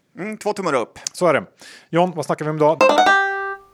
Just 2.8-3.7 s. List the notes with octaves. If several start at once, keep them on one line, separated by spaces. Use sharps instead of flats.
C5
D4
F#5
G4